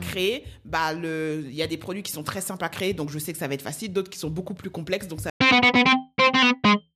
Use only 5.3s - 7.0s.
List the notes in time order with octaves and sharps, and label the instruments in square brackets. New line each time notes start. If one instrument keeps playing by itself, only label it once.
[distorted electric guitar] C4
B3
B3
B3
C4
C4
C4
B3
G#3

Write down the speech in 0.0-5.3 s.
créer, bah le, il y a des produits qui sont très simples à créer, donc je sais que ça va être facile, d'autres qui sont beaucoup plus complexes, donc ça